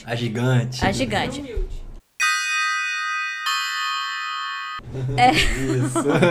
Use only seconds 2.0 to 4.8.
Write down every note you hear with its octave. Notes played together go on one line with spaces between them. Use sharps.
D#6 F#6 G6 A#6 B6 D#7
C#6 D#6 E6 A6 G7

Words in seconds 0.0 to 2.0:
A gigante. A gigante. Humilde.